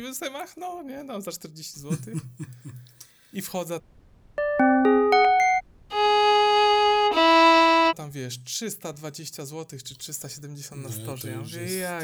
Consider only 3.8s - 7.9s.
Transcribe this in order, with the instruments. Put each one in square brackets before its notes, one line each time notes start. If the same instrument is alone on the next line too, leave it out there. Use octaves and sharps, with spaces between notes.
[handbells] D5
C4
G#4
F#5
F#5
C7
[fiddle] G#4
E4